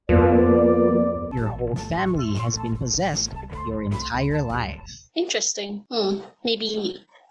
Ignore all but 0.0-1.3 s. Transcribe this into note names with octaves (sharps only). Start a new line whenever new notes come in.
F2 F3 A#3 B3 D5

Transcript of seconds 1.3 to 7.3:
your whole family has been possessed your entire life? Interesting. Hmm. Maybe